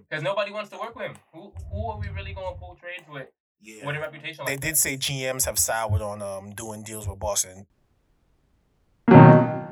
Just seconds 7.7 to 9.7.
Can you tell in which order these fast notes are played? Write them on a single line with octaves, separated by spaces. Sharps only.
A#3 F#3 B2 D#3